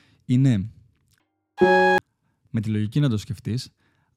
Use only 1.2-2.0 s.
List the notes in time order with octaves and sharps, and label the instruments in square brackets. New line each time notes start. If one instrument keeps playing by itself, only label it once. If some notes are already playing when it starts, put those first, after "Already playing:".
[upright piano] F#3 [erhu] G#5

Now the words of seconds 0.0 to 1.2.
είναι